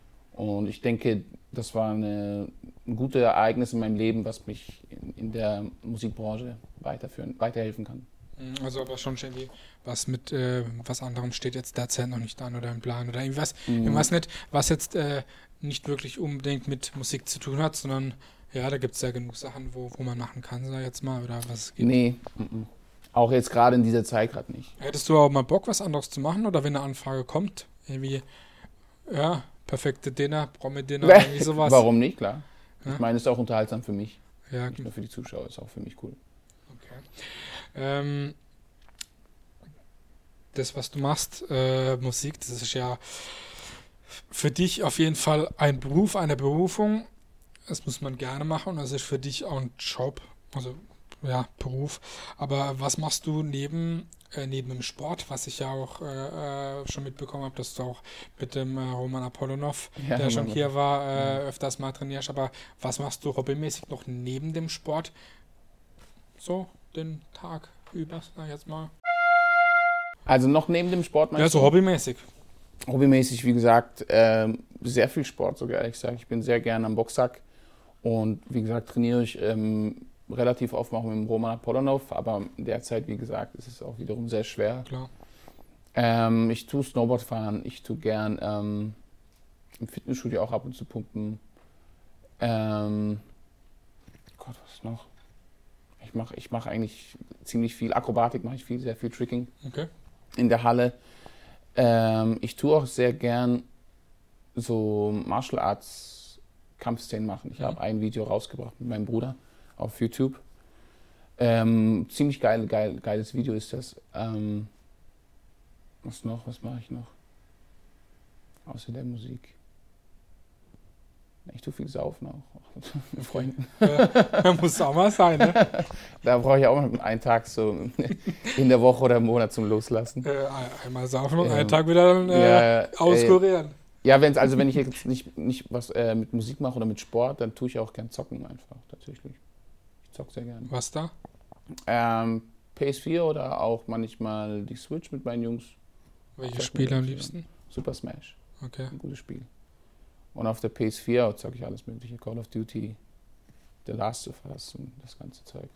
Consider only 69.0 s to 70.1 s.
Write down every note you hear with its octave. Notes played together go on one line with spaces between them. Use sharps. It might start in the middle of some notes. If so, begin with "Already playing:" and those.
F5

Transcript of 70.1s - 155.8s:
Also noch neben dem Sport Ja, so hobbymäßig. Hobbymäßig, wie gesagt, ähm, sehr viel Sport, sogar ehrlich gesagt. Ich bin sehr gerne am Boxsack und wie gesagt, trainiere ich ähm, relativ oft auch mit dem Roman Apollonov, aber derzeit, wie gesagt, ist es auch wiederum sehr schwer. Klar. Ähm, ich tue Snowboard fahren, ich tue gern ähm, im Fitnessstudio auch ab und zu pumpen. Ähm, Gott, was noch? Ich mache ich mach eigentlich ziemlich viel Akrobatik, mache ich viel, sehr viel Tricking Okay. in der Halle. Ähm, ich tue auch sehr gern so Martial Arts Kampfszenen machen. Ich Mhm. habe ein Video rausgebracht mit meinem Bruder auf YouTube. Ähm, ziemlich geil, geil, geiles Video ist das. Ähm, was noch? Was mache ich noch? Außer der Musik. Ich tue viel Saufen auch. mit Freunden. Ja, muss auch mal sein, ne? Da brauche ich auch mal einen Tag so in der Woche oder im Monat zum Loslassen. äh, einmal saufen und Ähm, einen Tag wieder dann, äh, ja, äh, auskurieren. Ja, wenn's, also wenn ich jetzt nicht, nicht was äh, mit Musik mache oder mit Sport, dann tue ich auch gern zocken einfach, tatsächlich. Ich zock sehr gern. Was da? Ähm, PS4 oder auch manchmal die Switch mit meinen Jungs. Welche Sag Spiele mir am liebsten? Super Smash, Okay. ein gutes Spiel. Und auf der PS4 zocke ich alles mögliche, Call of Duty, The Last of Us und das ganze Zeug.